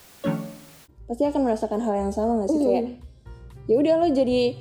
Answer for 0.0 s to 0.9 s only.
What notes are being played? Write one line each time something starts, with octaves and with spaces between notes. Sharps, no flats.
D#3 F3 A3 C#4 D4 C#5